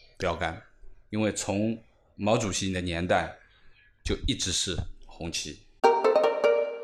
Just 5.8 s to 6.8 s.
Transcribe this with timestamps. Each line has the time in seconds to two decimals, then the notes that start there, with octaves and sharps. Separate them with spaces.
5.84 G4 A#4
6.04 A4 C5
6.16 D#5
6.24 A#4 D5
6.44 A#4 D5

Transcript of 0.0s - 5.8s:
标杆，因为从毛主席的年代就一直是红旗，